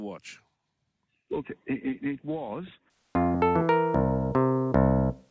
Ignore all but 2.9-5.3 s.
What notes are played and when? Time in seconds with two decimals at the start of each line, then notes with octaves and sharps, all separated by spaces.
3.15 F2 F4
3.42 A4
3.55 E3
3.69 A#4
3.94 C2
4.35 C3
4.74 C2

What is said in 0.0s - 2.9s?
watch. Look, it, it was,